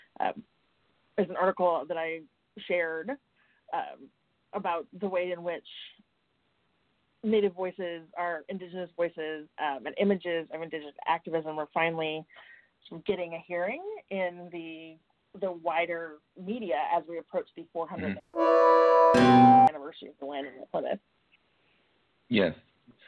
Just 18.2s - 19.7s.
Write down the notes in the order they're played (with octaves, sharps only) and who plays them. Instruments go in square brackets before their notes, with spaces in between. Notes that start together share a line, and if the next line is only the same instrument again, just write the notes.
[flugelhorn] E4 [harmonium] B4 C#5 D5
[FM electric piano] B2 [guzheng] G3 C4 [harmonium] A#3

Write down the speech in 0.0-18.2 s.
um, there's an article that I shared um, about the way in which Native voices, our Indigenous voices, um, and images of Indigenous activism are finally sort of getting a hearing in the the wider media as we approach the 400th Mhm.